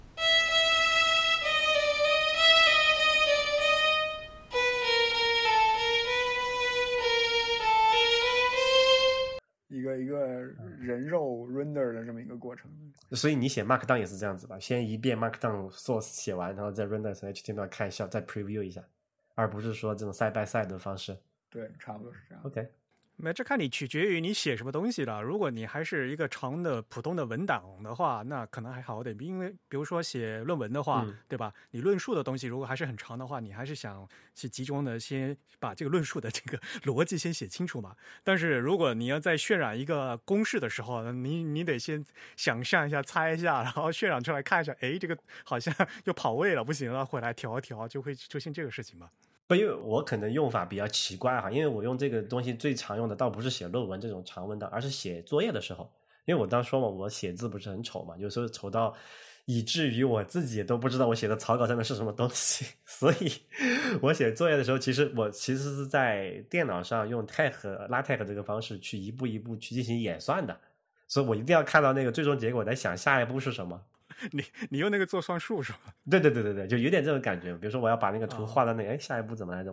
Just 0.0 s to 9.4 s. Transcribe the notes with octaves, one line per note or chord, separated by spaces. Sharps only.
E5
E5
D#5
D5
D#5
E5
D#5
D#5
D5
D#5
B4
A#4
A#4
A4
A#4
B4
B4
A#4
A4
A#4
B4
C5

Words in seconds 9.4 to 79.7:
一个一个 人肉 render 的这么一个过程。所以你写 Markdown 也是这样子吧？先一遍 Markdown source 写完，然后再 render 成 HTML 看一下，再 preview 一下，而不是说这种 side by side 的方式。对，差不多是这样。OK，那这看你取决于你写什么东西了。如果你还是一个长的普通的文档的话，那可能还好点。因为比如说写论文的话，嗯对吧？你论述的东西如果还是很长的话，你还是想去集中的先把这个论述的这个 逻辑先写清楚嘛。但是如果你要在渲染一个公式的时候，你你得先想象一下、猜一下，然后渲染出来看一下，哎，这个好像又跑位了，不行了，回来调一调，就会出现这个事情嘛。不，因为我可能用法比较奇怪哈，因为我用这个东西最常用的倒不是写论文这种长文档，而是写作业的时候。因为我当时说嘛，我写字不是很丑嘛，有时候丑到以至于我自己都不知道我写的草稿上面是什么东西， 所以 我写作业的时候，其实我其实是在电脑上用 tag 拉 tag 这个方式去一步一步去进行演算的，所以我一定要看到那个最终结果，在想下一步是什么。你你用那个做算术是吧？对对对对对，就有点这种感觉。比如说，我要把那个图画到那，哎、下一步怎么来着？